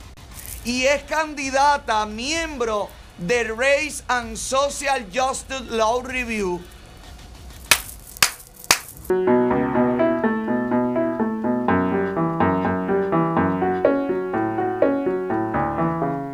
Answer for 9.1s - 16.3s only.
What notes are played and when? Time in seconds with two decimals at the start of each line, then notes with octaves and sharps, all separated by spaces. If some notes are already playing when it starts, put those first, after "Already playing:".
Already playing: F#3
9.27 B2
9.50 C#2
9.75 B2
9.99 E4
10.24 A3
10.48 B2
10.71 B2
10.96 E4
11.19 A3
11.44 B2
11.68 F#2
11.91 G3
12.16 E3
12.40 F#2
12.65 F#2
12.88 G3
13.12 E3
13.37 F#2
13.62 F#4
13.85 C#4
14.09 F#3
14.33 A2
14.58 F#4
14.82 C#4
15.06 F#3
15.30 A2
15.54 D2
15.78 E3
16.02 C#3